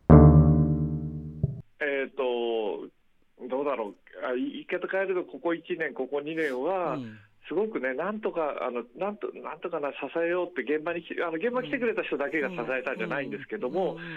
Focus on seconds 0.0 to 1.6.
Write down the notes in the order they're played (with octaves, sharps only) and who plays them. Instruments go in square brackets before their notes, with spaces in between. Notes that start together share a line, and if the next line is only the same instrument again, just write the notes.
[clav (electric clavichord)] D#2 D3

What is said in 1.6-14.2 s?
えっ、ー、と、どうだろう、あ言い方変えると、ここ1年、ここ2年は、うんすごくね、なんとか、あのなんとなんとかな、支えようって現場にあの現場に来てくれた人だけが支えたんじゃないんですけども、